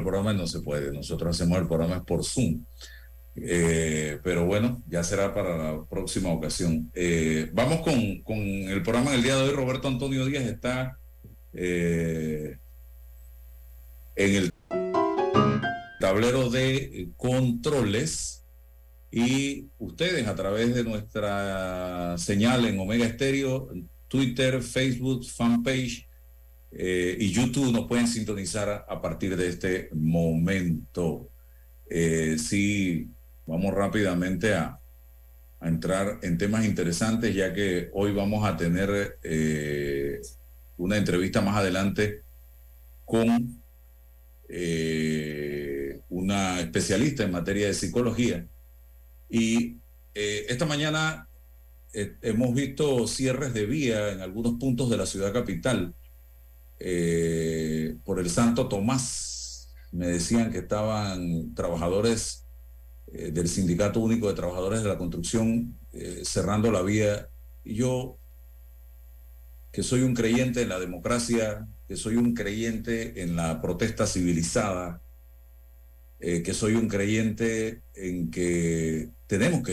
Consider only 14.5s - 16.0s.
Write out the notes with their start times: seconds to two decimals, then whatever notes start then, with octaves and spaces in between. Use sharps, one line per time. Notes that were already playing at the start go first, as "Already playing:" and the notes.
14.71 F#3 E5
14.94 E4 G4 E5 F5 B5 C6
15.17 F#4 G4 C#5 G#5
15.34 C#2 A2 G#3 D6 D#6 F7
15.62 F5 G6